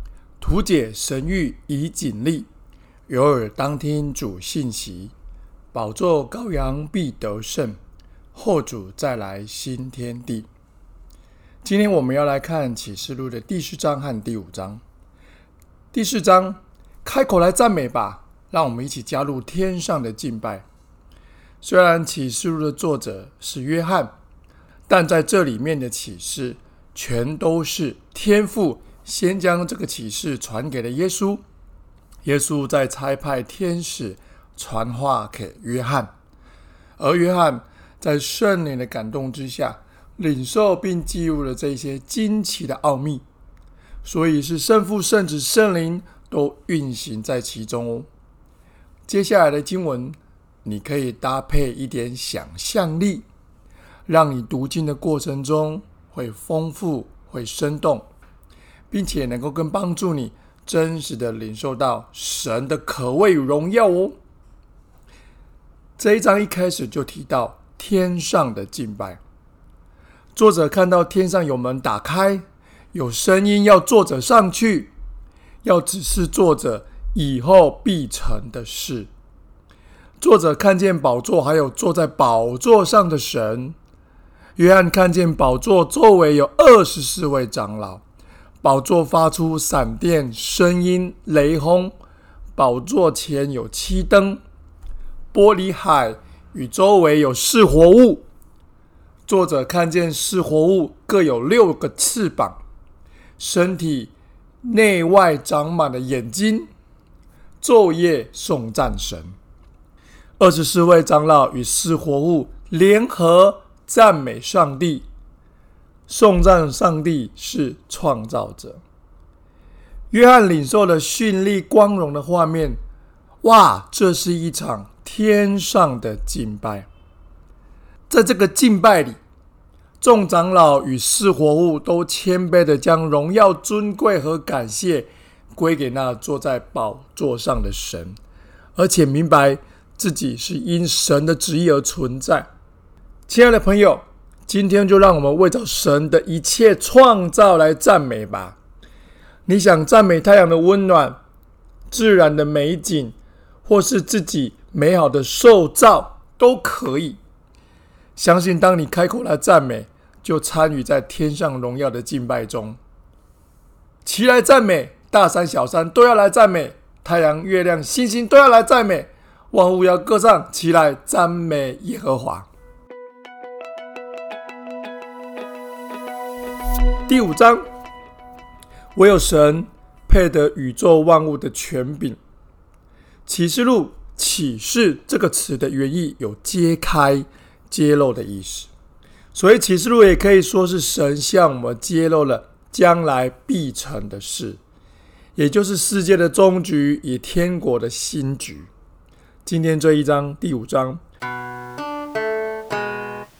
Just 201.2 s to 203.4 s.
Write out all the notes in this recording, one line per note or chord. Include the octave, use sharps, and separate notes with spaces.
B2
D4
A3
B2 G#3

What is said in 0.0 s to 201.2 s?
图解神谕以警力，有耳当听主信息。宝座羔羊必得胜，后主再来新天地。今天我们要来看启示录的第四章和第五章。第四章，开口来赞美吧。让我们一起加入天上的敬拜。虽然启示录的作者是约翰，但在这里面的启示全都是天父先将这个启示传给了耶稣，耶稣再差派天使传话给约翰，而约翰在圣灵的感动之下，领受并记录了这些惊奇的奥秘，所以是圣父、圣子、圣灵都运行在其中哦。接下来的经文，你可以搭配一点想象力，让你读经的过程中会丰富、会生动，并且能够更帮助你真实的领受到神的可畏与荣耀哦。这一章一开始就提到天上的敬拜，作者看到天上有门打开，有声音要作者上去，要指示作者。以后必成的事。作者看见宝座，还有坐在宝座上的神。约翰看见宝座周围有二十四位长老，宝座发出闪电、声音、雷轰。宝座前有七灯，玻璃海与周围有四活物。作者看见四活物各有六个翅膀，身体内外长满了眼睛。昼夜颂赞神，二十四位长老与四活物联合赞美上帝，颂赞上帝是创造者。约翰领受了绚丽光荣的画面，哇！这是一场天上的敬拜。在这个敬拜里，众长老与四活物都谦卑的将荣耀、尊贵和感谢。归给那坐在宝座上的神，而且明白自己是因神的旨意而存在。亲爱的朋友，今天就让我们为着神的一切创造来赞美吧。你想赞美太阳的温暖、自然的美景，或是自己美好的受造，都可以。相信当你开口来赞美，就参与在天上荣耀的敬拜中，齐来赞美。大山、小山都要来赞美，太阳、月亮、星星都要来赞美，万物要歌唱起来，赞美耶和华。第五章，唯有神配得宇宙万物的权柄。启示录“启示”这个词的原意有揭开、揭露的意思，所以启示录也可以说是神向我们揭露了将来必成的事。也就是世界的终局与天国的新局。今天这一章第五章，